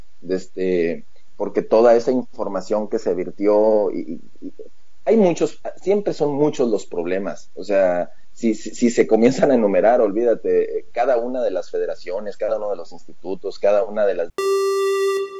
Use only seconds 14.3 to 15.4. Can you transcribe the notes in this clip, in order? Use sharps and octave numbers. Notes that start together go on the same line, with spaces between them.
G4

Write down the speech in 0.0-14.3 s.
de este porque toda esa información que se virtió y, y hay muchos siempre son muchos los problemas o sea si, si, se comienzan a enumerar, olvídate, cada una de las federaciones, cada uno de los institutos, cada una de las